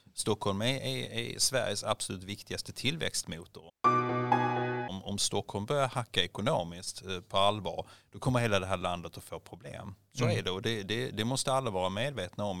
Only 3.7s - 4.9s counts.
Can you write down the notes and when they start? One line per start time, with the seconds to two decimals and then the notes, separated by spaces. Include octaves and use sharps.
3.84 B2 D6
4.09 B2
4.32 B2 G#5
4.56 B2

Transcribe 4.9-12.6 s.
Om, om Stockholm börjar hacka ekonomiskt eh, på allvar, då kommer hela det här landet att få problem. Så mm. är det och det, det, det, måste alla vara medvetna om.